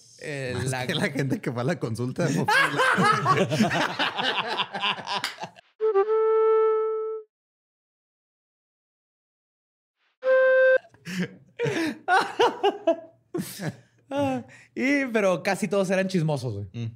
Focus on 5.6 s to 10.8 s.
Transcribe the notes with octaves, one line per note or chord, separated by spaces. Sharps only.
A4
G4
A4
C5